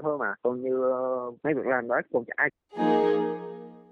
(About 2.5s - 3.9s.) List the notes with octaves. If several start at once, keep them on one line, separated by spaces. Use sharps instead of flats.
F3 A#3 D#4 G#4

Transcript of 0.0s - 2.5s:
thôi mà. Còn như uh, mấy việc làm đó còn ai